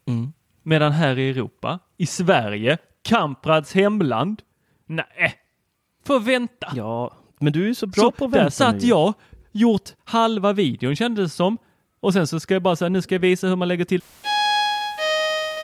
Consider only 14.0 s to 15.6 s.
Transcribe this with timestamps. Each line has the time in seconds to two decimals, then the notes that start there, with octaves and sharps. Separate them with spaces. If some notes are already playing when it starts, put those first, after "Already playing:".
14.25 G#5
14.99 D#5